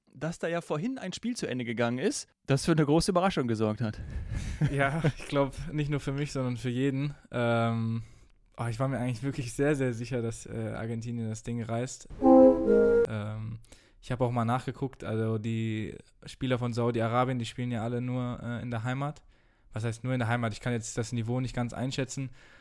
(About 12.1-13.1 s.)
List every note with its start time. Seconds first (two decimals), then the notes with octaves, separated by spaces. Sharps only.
12.22 C4 E4 G#4
12.65 G#3 A#4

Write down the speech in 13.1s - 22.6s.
Ähm, ich habe auch mal nachgeguckt, also die Spieler von Saudi-Arabien, die spielen ja alle nur äh, in der Heimat. Was heißt nur in der Heimat? Ich kann jetzt das Niveau nicht ganz einschätzen,